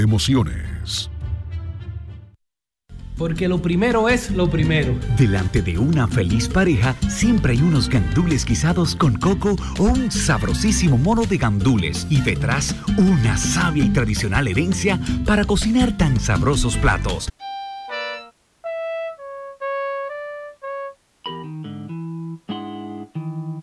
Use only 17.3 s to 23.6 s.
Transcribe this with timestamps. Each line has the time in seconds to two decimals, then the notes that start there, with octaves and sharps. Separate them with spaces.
17.41 G5
17.89 A#3 B4 D5 E6
18.65 E5
19.18 C#5
19.61 C#5
20.09 D5
20.63 C#5
21.26 E2 G4 A#4 B5
21.44 D#3
21.64 G#2 D3
21.89 E3
22.49 G#2 G#3 D4 E4 F#5 C6
23.15 D#3 E3